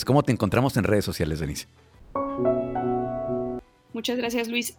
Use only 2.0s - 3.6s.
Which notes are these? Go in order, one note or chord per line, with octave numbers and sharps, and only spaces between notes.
C#4 C#6
B2
E5
B2
F#5
B2
B2
B2